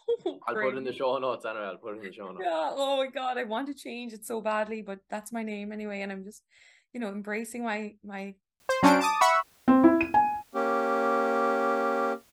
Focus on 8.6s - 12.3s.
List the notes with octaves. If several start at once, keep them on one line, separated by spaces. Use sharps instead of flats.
C5
F#3 C#4 D4 C5 D7
A5 D6 D#6
E5 F#5 B5 C#6 E6
C4
E4
D#7
G#5
A#3 C#4 G4